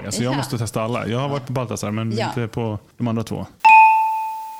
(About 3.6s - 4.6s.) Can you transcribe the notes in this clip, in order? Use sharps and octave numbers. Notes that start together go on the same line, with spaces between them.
A5 D#7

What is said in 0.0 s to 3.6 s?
Alltså, jag Ja. måste testa alla. Jag har varit på Baltasar, men Ja. inte på de andra två.